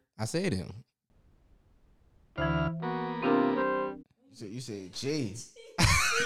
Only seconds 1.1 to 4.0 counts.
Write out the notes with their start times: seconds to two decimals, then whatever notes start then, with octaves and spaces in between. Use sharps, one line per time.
2.38 D2 E3 E4 C5 F6
2.82 A#3 B3 F#4
3.22 C3 C4 D4 F4 A#4
3.56 G3 C5